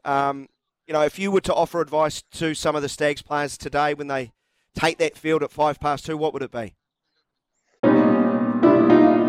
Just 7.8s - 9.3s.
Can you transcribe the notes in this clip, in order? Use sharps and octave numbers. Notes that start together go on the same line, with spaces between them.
A#2 G3 B3 C#4 D#4
A#2 G3 B3 D4 E4
D#4 F4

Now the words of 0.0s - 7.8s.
Um, you know, if you were to offer advice to some of the Stags players today when they take that field at five past two, what would it be?